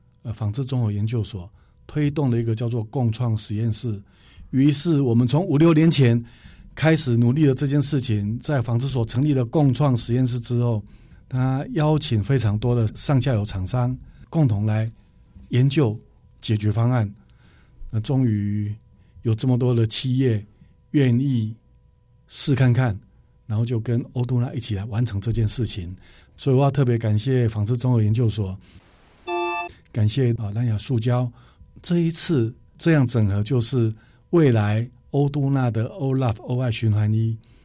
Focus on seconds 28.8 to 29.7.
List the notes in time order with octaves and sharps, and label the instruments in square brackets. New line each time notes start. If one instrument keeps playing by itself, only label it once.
[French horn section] F4 [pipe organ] A5 D6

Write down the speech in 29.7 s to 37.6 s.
感谢啊南亚塑胶。这一次这样整合，就是 未来欧都纳的欧 Love O I 循环衣